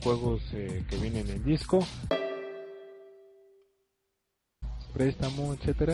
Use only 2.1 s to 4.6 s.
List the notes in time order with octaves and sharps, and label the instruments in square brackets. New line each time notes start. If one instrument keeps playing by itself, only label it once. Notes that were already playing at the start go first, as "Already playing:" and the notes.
[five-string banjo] G4 E5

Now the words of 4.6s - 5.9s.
Préstamo, etcétera.